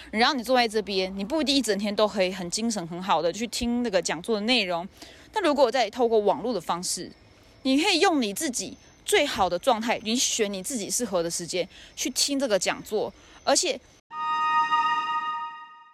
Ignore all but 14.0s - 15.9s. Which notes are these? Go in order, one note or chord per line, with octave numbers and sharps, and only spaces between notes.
A#5 D#6